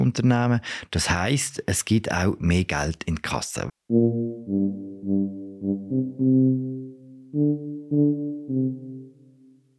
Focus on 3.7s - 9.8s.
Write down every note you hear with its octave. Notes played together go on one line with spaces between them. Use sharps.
A#2
G2
G2
G2
C3
C3
D3
D3
C3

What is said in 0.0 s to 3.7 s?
Unternehmen. Das heißt, es gibt auch mehr Geld in die Kasse.